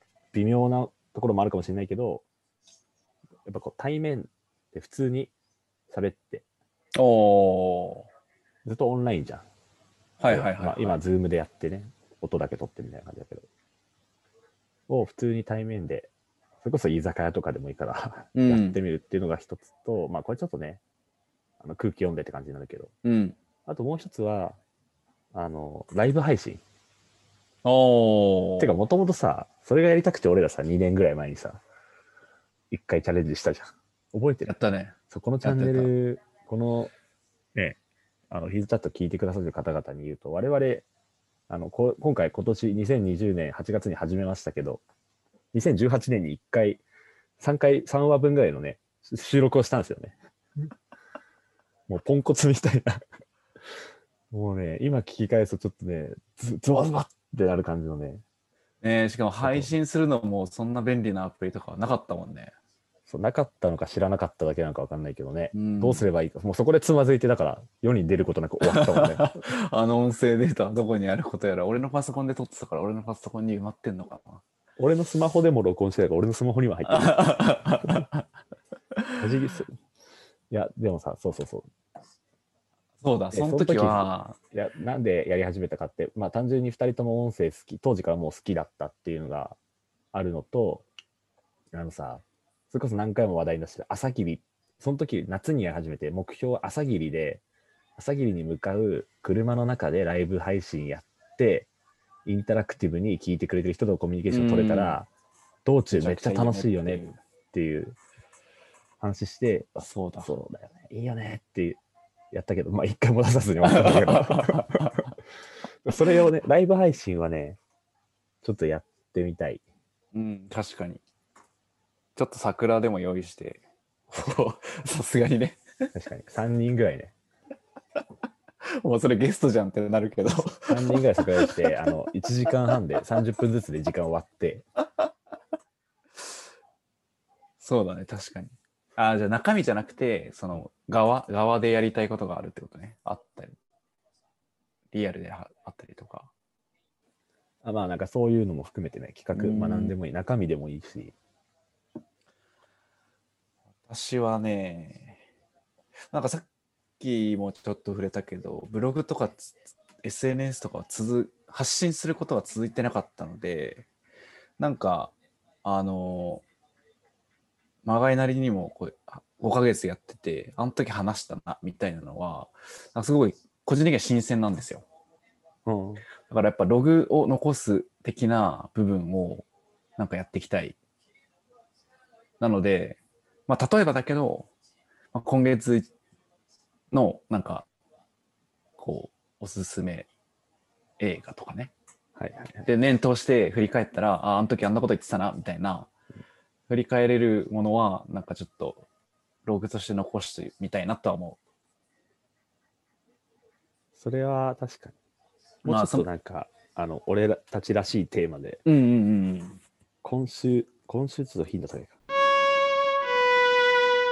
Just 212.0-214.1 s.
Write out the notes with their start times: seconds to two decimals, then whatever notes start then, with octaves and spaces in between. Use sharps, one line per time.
212.12 C#5
213.05 B4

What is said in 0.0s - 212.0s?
微妙なところもあるかもしれないけど、やっぱこう対面で普通に喋って、おー。ずっとオンラインじゃん。はいはいはい、まあ、今、ズームでやってね、音だけ撮ってみたいな感じだけど、を普通に対面で、それこそ居酒屋とかでもいいから、うんやってみるっていうのが一つと、まあこれちょっとね、あの空気読んでって感じなんだけど、うん。あともう一つは、あの、ライブ配信。おー。てか、もともとさ、それがやりたくて俺らさ、2年ぐらい前にさ、一回チャレンジしたじゃん。覚えてる？やったね。そこのチャンネル、この、ね、あの、ヒーズチャット聞いてくださる方々に言うと、我々、あの、こ今回今年2020年8月に始めましたけど、2018年に1回、3回、3話分ぐらいのね、収録をしたんですよね。もうポンコツみたいな。もうね、今聞き返すとちょっとね、ズズワズワってなる感じのね、ねえしかも配信するのもそんな便利なアプリとかはなかったもんね。そうなかったのか知らなかっただけなのかわかんないけどね、うんどうすればいいか、もうそこでつまずいて、だから世に出ることなく終わったもんね。あの音声データどこにあることやら、俺のパソコンで撮ってたから俺のパソコンに埋まってんのかな。俺のスマホでも録音してたから、俺のスマホには入ってる。いや、でもさ、そうそうそう。そうだ、えその時は、いや、なんでやり始めたかって、まあ単純に2人とも音声好き、当時からもう好きだったっていうのが あるのと、あのさ、それこそ何回も話題に出してる朝霧、その時夏にやり始めて、目標は朝霧で、朝霧に向かう車の中でライブ配信やって、インタラクティブに聞いてくれてる人とコミュニケーション取れたら、道中めっちゃ楽しいよねっていう話して、あそうだ。そうだよね。いいよねってやったけど、まあ一回も出さずに終わったけど。それをね、ライブ配信はね、ちょっとやってみたい。うん、確かに。ちょっと桜でも用意して、さすがにね。確かに。3人ぐらいね。もうそれゲストじゃんってなるけど。3人ぐらいそこでして、あの、1時間半で30分ずつで時間終わって、そうだね、確かに。ああ、じゃあ中身じゃなくて、その側、側でやりたいことがあるってことね。あったり。リアルでああったりとか。あまあなんかそういうのも含めてね、企うん画、学んでもいい、中身でもいいし。私はね、なんかさっきもちょっと触れたけど、ブログとかつ SNS とかは続発信することは続いてなかったので、なんか、あの、まがいなりにもこうあ5ヶ月やってて、あの時話したな、みたいなのは、なんかすごい個人的には新鮮なんですよ。うん。だからやっぱログを残す的な部分をなんかやっていきたい。なので、まあ例えばだけど、まあ、今月のなんか、こう、おすすめ映画とかね。はいはいはい。で、年通して振り返ったら、あ、あの時あんなこと言ってたな、みたいな、振り返れるものは、なんかちょっと、ログとして残してみたいなとは思それは確かに。もまあうちょっとなんか、あの、俺らたちらしいテーマで、う。うんうんうん。今週、今週ちょっと頻度高いか。